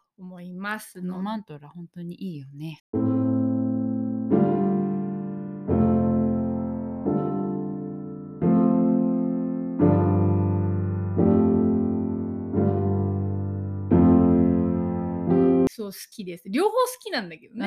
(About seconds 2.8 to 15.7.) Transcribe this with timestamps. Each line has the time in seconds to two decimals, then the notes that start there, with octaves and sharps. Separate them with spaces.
2.93 A2 A3 C4
4.31 D3 G3 D4 F4
5.68 F2 C3 A3 C4 F4
7.05 D3 G3 F4 A4
8.42 F3 A3 C4
9.79 G2 D3 F3 D4
11.16 F2 F3 A3 D4 G4
12.53 G2 D3 G3 F4
13.91 F2 F3 A3 C4
15.27 F3 C4 G4